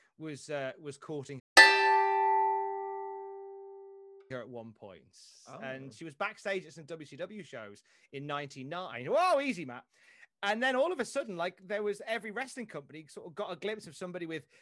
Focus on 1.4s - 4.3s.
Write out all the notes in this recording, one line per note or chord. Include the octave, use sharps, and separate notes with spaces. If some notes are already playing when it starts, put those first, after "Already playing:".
G4 A5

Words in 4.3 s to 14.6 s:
her at one point, Oh. and she was backstage at some WCW shows in '99. Whoa, easy, Matt. And then all of a sudden, like there was every wrestling company sort of got a glimpse of somebody with